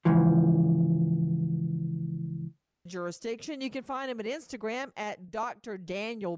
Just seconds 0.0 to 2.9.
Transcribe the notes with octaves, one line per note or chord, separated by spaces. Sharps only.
C#2 G#2 E3 F3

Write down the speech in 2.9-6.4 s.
jurisdiction. You can find him at Instagram at Dr. Daniel